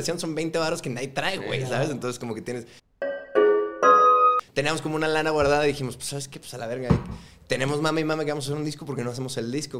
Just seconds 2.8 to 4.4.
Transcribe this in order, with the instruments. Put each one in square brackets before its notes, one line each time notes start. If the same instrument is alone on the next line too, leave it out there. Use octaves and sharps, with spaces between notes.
[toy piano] C#5
E4 G#4 C5
[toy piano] B4 D5 C6 [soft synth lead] D#6